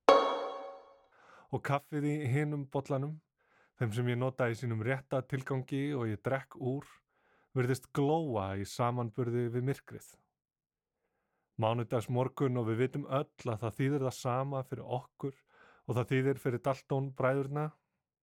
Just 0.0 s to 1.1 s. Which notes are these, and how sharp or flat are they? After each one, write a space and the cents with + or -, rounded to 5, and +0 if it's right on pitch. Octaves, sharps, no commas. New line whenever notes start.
C#5 +0 G5 -35